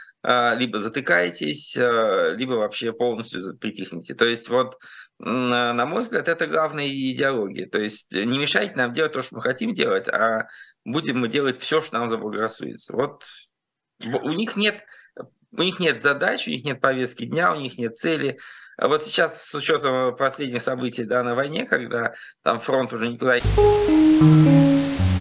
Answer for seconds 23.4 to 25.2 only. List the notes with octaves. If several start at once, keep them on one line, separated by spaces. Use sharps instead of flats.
G#1
G#4
D#4
D#3
C#4
F#2